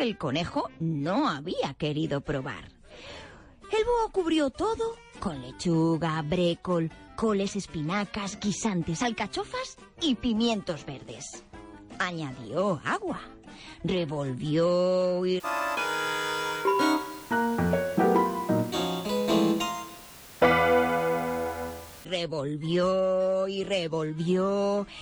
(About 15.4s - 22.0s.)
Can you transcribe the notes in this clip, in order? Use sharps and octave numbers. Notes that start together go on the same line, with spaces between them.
C#4 D4 E4 F4 A5 D#6
D#3 G#4 A#4 B4 G#5
G4 B5
C#4 D#4 E5 F#5 C#6 F6
A#3 A#5 F#6
F2
C#5
F#3 A3 B3 G4 A#4 F#5
F4 B5
A#2 F#3 D#4
F3 C#4 D#4 F#4
G#3 B4
E3 F3 G#3 A3 C4 D4
F5 A#5 C6 D#6
E2 B4 F5 F#5 D6 B6